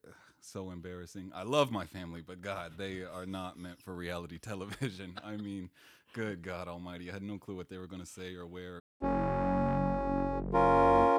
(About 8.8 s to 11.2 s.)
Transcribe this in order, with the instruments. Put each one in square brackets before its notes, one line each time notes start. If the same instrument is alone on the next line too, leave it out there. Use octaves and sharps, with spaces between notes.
[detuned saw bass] F#1 [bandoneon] C#4
[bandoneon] C#4 F4 A#4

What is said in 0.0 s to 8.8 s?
so embarrassing. I love my family, but God, they are not meant for reality television. I mean, good God Almighty, I had no clue what they were going to say or wear